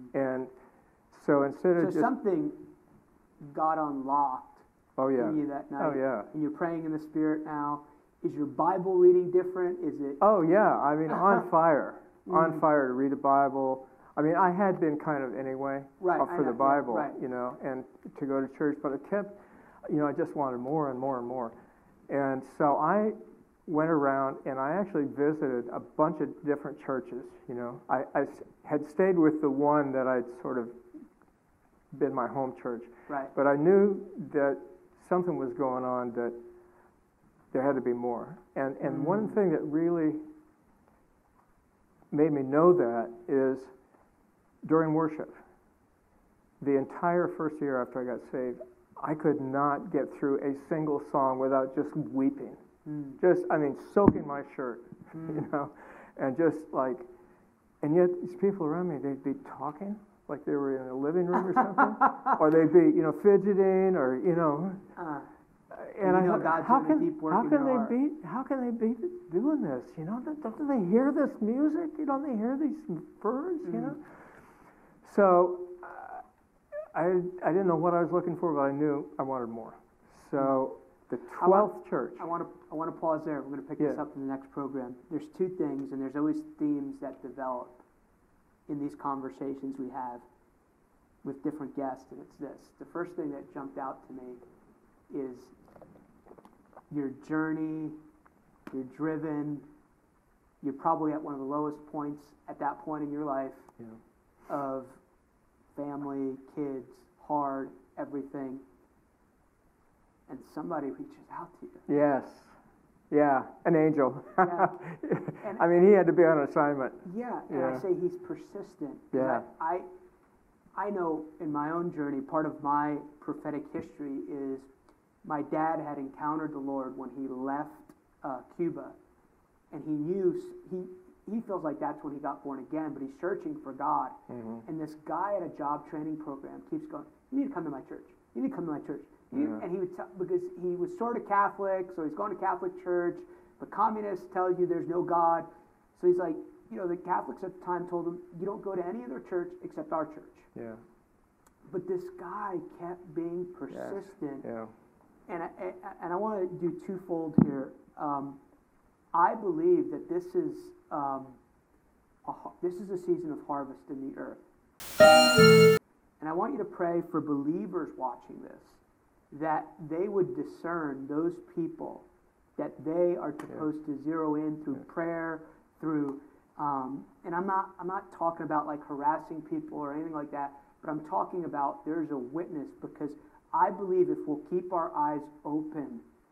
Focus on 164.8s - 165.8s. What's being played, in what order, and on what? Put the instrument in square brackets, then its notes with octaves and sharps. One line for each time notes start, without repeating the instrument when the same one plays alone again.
[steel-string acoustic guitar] B3 D#4 G5 [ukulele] D#5 [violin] F6
[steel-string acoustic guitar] B2 E3 A3 [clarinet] A4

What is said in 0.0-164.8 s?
Mm. And so instead of So just, something got unlocked oh yeah, in you that night. oh yeah. And you're praying in the Spirit now. Is your Bible reading different? Is it? Oh yeah, I mean on fire, on Mm. fire to read the Bible. I mean, I had been kind of anyway Right, uh, for know, the yeah, Bible, right. you know, and to go to church, but I kept, you know, I just wanted more and more and more, and so I went around and I actually visited a bunch of different churches. You know, I had stayed with the one that I'd sort of been my home church, Right. but I knew that something was going on that there had to be more. And, and one Mm. thing that really made me know that is during worship. The entire first year after I got saved, I could not get through a single song without just weeping. Mm. Just, I mean, soaking my shirt, you Mm. know, and just like, and yet these people around me, they'd be talking like they were in a living room or something, or they'd be, you know, fidgeting, or you know, Uh, Uh, and You I know thought, God's how can how can they heart. be how can they be doing this? You know, don't they hear this music? You don't they hear these birds? You know. Mm-hmm. So uh, I I didn't know what I was looking for, but I knew I wanted more. So mm-hmm. The I want- 12th church. I want to I want to pause there. We're going to pick this up in the next program. There's two things, and there's always themes that develop in these conversations we have with different guests, and it's this. The first thing that jumped out to me is your journey. You're driven. You're probably at one of the lowest points at that point in your life Yeah. of family, kids, hard, everything. And somebody reaches out to you. Yes. Yeah, an angel. Yeah. And- I mean, he had to be on assignment. Yeah, and I say he's persistent. Yeah. I, I, I know in my own journey, part of my prophetic history is my dad had encountered the Lord when he left uh, Cuba, and he knew he he feels like that's when he got born again, but he's searching for God. Mhm. And this guy at a job training program keeps going, "You need to come to my church. You need to come to my church." You need-" Yeah. And he would tell because he was sort of Catholic, so he's going to Catholic church. But communists tell you there's no God, so he's like, you know, the Catholics at the time told him, "You don't go to any other church except our church." Yeah. But this guy kept being persistent, Yeah. And I, and I want to do twofold here. Um, I believe that this is um, a, this is a season of harvest in the earth,